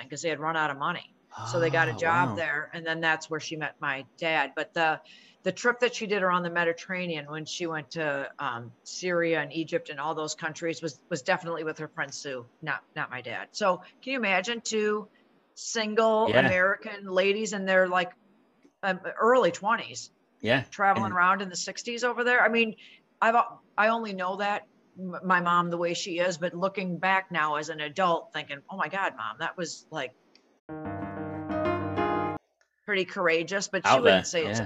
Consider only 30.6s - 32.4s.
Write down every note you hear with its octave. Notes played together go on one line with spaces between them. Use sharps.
D#3
G2
G2
D#3
D#3
G2 D#4
G2 F4
D#3
G2 F4 G#4
D#3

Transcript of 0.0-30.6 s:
because they had run out of money. so they got a Oh, job wow. there, and then that's where she met my dad. But the the trip that she did around the Mediterranean when she went to um, Syria and Egypt and all those countries was was definitely with her friend Sue, not not my dad. So can you imagine two single Yeah. American ladies in their like um, early twenties Yeah. traveling And- around in the 60s over there. I mean, I've I only know that my mom the way she is, but looking back now as an adult, thinking, "Oh my God, mom, that was like